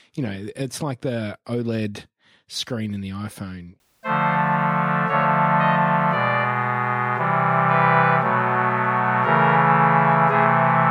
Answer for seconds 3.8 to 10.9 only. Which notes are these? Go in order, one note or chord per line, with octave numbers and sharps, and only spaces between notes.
D3 F3 A3 C5
D3 F3 A3 C#5
D#5
B2 G#3 D5
C3 E3 G3
B4
B2 F#3 A3
C#3 E3 A3 A#4
C3 E3 A3 G#4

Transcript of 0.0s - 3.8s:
you know it's like the OLED screen in the iPhone.